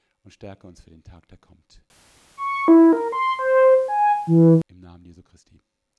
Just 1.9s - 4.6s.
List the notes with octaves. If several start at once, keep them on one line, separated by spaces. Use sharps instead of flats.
C#6
E4
A#4
C6
C5
G#5
E3